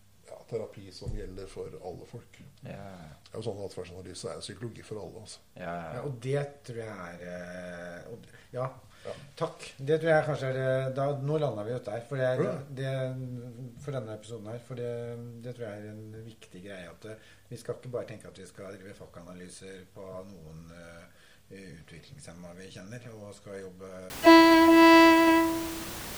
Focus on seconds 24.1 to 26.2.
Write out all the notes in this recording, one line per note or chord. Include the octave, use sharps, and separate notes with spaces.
E4
E4